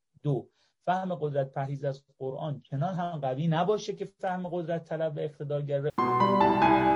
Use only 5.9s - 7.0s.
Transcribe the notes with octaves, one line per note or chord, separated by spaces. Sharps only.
B2 C6
G3 B5
C2 A5
C2 G#5